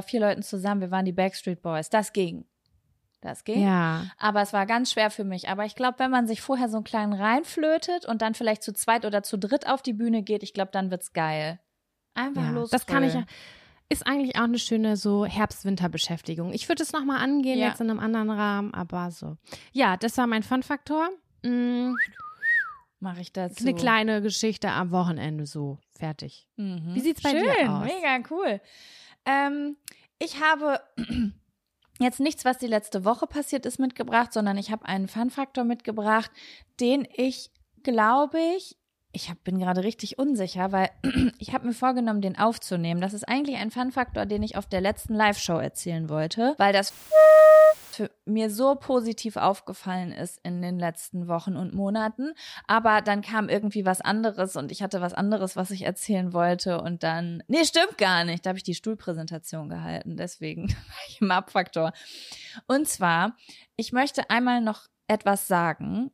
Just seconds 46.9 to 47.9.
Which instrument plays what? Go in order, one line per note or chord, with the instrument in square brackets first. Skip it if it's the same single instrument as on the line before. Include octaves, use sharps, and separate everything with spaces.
[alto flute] D#5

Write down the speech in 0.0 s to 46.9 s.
vier Leuten zusammen. Wir waren die Backstreet Boys. Das ging. Das ging. Ja. Aber es war ganz schwer für mich. Aber ich glaube, wenn man sich vorher so einen kleinen reinflötet und dann vielleicht zu zweit oder zu dritt auf die Bühne geht, ich glaube, dann wird's geil. Einfach ja, los. Das kann ich ja. Ist eigentlich auch eine schöne so Herbst-Winter-Beschäftigung. Ich würde es nochmal angehen, ja. jetzt in einem anderen Rahmen, aber so. Ja, das war mein Fun-Faktor. Mhm. Mache ich dazu. Eine kleine Geschichte am Wochenende so. Fertig. Mhm. Wie sieht's bei Schön, dir aus? Mega cool. Ähm, ich habe jetzt nichts, was die letzte Woche passiert ist, mitgebracht, sondern ich habe einen Fun-Faktor mitgebracht, den ich, glaube ich, ich hab, bin gerade richtig unsicher, weil ich habe mir vorgenommen, den aufzunehmen. Das ist eigentlich ein Fun-Faktor, den ich auf der letzten Live-Show erzählen wollte, weil das